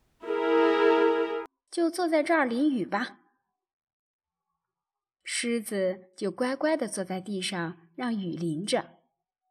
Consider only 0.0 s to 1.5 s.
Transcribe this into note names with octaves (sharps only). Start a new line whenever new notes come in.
E4 G#4 A#4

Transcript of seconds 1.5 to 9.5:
就坐在这儿淋雨吧。狮子就乖乖地坐在地上，让雨淋着。